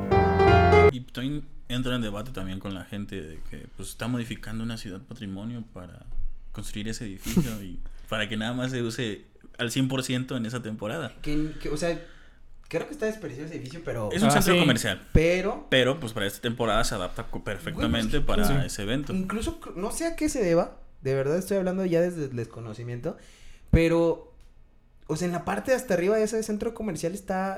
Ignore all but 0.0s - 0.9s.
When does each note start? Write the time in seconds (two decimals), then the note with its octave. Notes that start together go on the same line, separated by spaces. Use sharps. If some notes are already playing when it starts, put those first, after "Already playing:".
Already playing: G1
0.11 F1 G4
0.39 G4
0.47 F1 F4
0.72 G#4